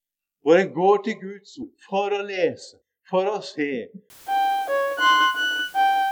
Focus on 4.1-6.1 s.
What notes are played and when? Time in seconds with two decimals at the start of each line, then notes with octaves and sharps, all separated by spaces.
4.28 G5
4.70 C#5
4.99 C6 F#6
5.36 F#6
5.76 G5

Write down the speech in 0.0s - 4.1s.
Hvor en går til Guds ord for å lese, for å se,